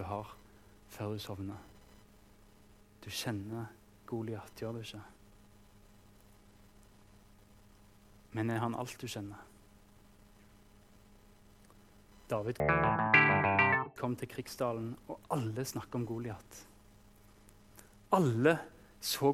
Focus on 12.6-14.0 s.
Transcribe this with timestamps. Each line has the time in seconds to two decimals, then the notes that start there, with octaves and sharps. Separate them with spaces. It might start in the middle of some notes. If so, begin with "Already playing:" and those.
Already playing: D2
12.69 E3
12.84 A2
12.99 A2
13.14 D3 E4 G4
13.29 G2
13.44 G2
13.59 C3 G4
13.72 A4